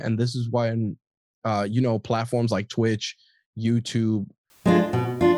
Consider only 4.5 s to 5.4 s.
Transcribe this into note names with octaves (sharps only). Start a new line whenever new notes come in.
G#3 D4 F4
B2
D4 F4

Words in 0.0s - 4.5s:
And this is when, uh, you know, platforms like Twitch, YouTube,